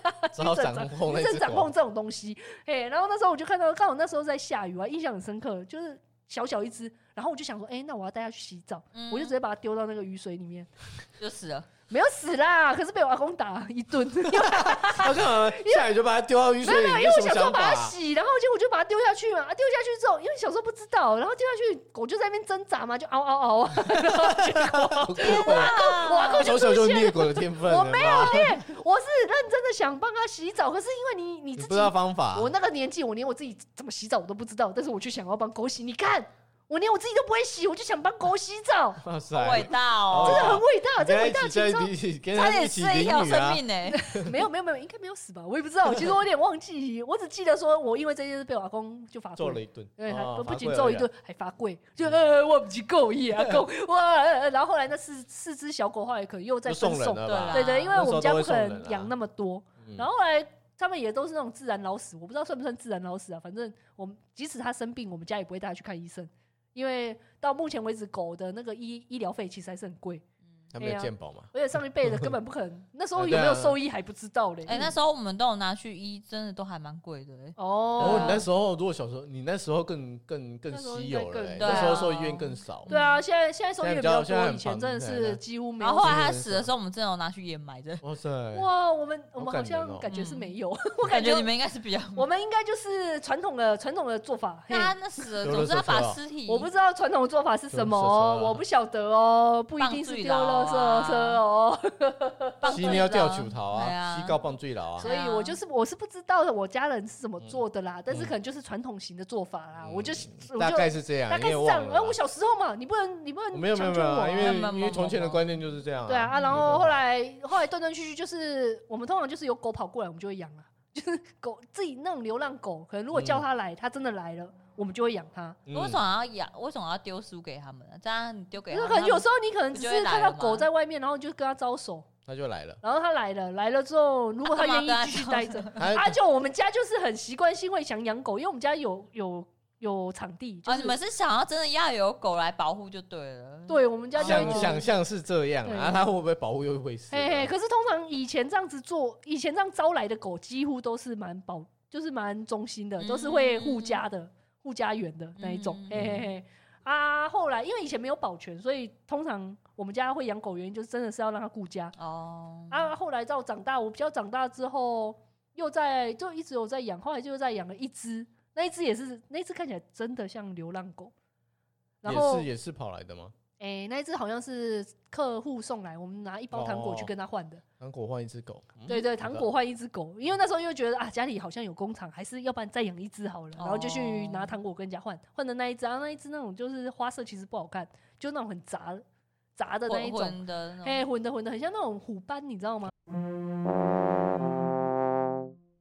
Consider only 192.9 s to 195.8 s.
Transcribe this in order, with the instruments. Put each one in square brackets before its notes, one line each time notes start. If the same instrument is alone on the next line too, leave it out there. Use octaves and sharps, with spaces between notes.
[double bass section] F3
[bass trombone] F#2
C3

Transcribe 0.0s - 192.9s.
只好掌控，你只掌控这种东西。哎，然后那时候我就看到，刚好那时候在下雨啊，印象很深刻，就是小小一只，然后我就想说，哎，那我要带它去洗澡，我就直接把它丢到那个雨水里面，就死了。没有死啦，可是被我阿公打一顿。他干嘛下雨就把它丢到雨水里？没有，因为我小时候把它洗，然后结果就把它丢下去嘛。丢下去之后，因为小时候不知道，然后丢下去，狗就在那边挣扎嘛，就嗷嗷嗷。天哪！我阿公就从小就虐狗的天分。我没有虐，我是认真的想帮它洗澡，可是因为你你自己不知道方法，我那个年纪，我连我自己怎么洗澡我都不知道，但是我却想要帮狗洗。你看。我连我自己都不会洗，我就想帮狗洗澡， 好伟大哦，真的很伟大，这伟大情操，差点失一条生命 呢。没有没有没有，应该没有死吧？我也不知道，其实我有点忘记，我只记得说我因为这件事被我阿公就罚跪了一顿，对，他不仅揍一顿，还罚跪，就呃我不够意啊， 够哇，然后后来那四四只小狗后来可能又再送人了，对对，因为我们家不可能养那么多，然后后来他们也都是那种自然老死，我不知道算不算自然老死啊，反正我们即使他生病，我们家也不会带他去看医生。因为到目前为止，狗的那个医医疗费其实还是很贵。他没有鉴宝嘛？而且上一辈的根本不可能， 那时候有没有兽医还不知道嘞。哎，那时候我们都有拿去医，真的都还蛮贵的。哦，你那时候如果小时候，你那时候更更更稀有了。那时候兽医院更少。对啊，现在现在兽医院比较多，以前真的是几乎没有。然后后来他死的时候，我们真的有拿去掩埋的。哇塞！哇，我们我们好像感觉是没有，我感觉你们应该是比较，我们应该就是传统的传统的做法。他那死了，总是要把尸体。我不知道传统的做法是什么，我不晓得哦，不一定是丢垃圾车。哦，犀牛吊球桃啊，西高棒最老啊，所以我就是我是不知道我家人是怎么做的啦，但是可能就是传统型的做法啦，我就大概是这样，大概是这样。哎，我小时候嘛，你不能你不能没有没有没有，因为因为从前的观念就是这样。对啊啊，然后后来后来断断续续，就是我们通常就是有狗跑过来，我们就会养啊，就是狗自己那种流浪狗，可能如果叫它来，它真的来了。我们就会养它。为什么要养？为什么要丢书给他们呢？这样你丢给他们，可能有时候你可能只是看到狗在外面，然后你就跟它招手，它就来了。然后它来了，来了之后，如果它愿意继续待着， 啊，就我们家就是很习惯性会想养狗，因为我们家有有有场地。啊，你们是想要真的要有狗来保护就对了。对，我们家想想象是这样啊，它会不会保护又会死？嘿嘿，可是通常以前这样子做，以前这样招来的狗几乎都是蛮保，就是蛮忠心的，都是会护家的。护家园的那一种，嗯、嘿嘿嘿啊！后来因为以前没有保全，所以通常我们家会养狗，原因就是真的是要让它顾家哦。啊，后来到长大，我比较长大之后，又在就一直有在养，后来就在养了一只，那一只也是那一只看起来真的像流浪狗，然后也是也是跑来的吗？哎、欸，那一只好像是客户送来，我们拿一包糖果去跟他换的。糖果换一只狗，对对，糖果换一只狗，因为那时候又觉得啊，家里好像有工厂，还是要不然再养一只好了，然后就去拿糖果跟人家换，换的那一只，然后那一只那种就是花色其实不好看，就那种很杂杂杂的那一种，混的，哎，混的混的，很像那种虎斑，你知道吗？